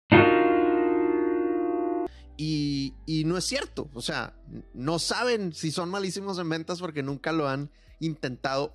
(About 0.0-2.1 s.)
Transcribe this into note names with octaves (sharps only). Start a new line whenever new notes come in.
D4 D#4 F4 F#4 A#4